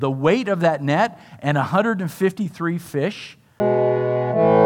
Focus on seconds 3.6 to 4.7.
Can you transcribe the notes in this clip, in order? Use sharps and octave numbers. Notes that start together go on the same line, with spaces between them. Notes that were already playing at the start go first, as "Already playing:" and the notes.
Already playing: B2 G#3
A2 E3 A3